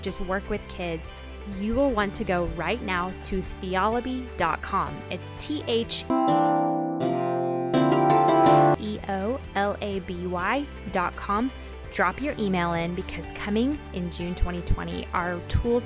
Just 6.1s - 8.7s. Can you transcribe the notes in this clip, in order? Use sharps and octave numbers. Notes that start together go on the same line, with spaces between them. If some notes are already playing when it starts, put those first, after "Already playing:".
Already playing: G3 C4 E4
E3 A#3 D4
C3 F3 A#3
D3 F3 A#3 C4 E4
G4 A#4
F4 A4
E4 G4
D3 A3 D4 F4